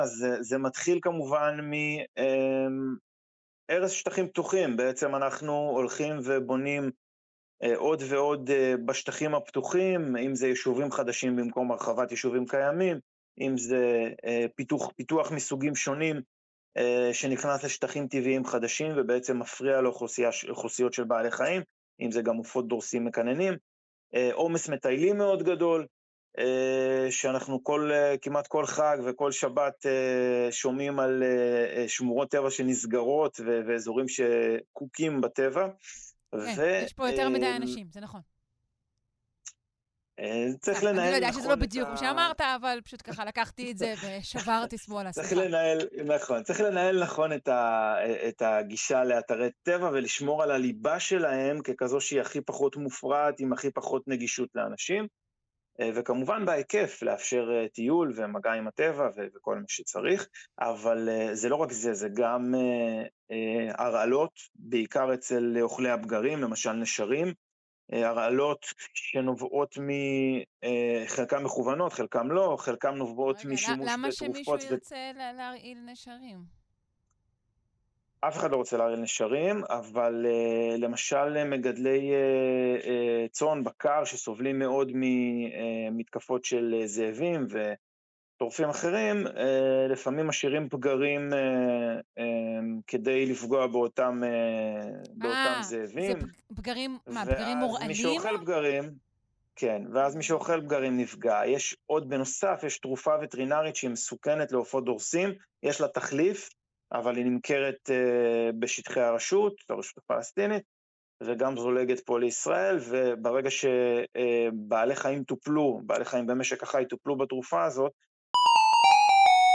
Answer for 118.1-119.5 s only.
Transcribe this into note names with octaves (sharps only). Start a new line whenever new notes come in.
B5
A#5
A5
A#5
G5
G#5
G5
F#5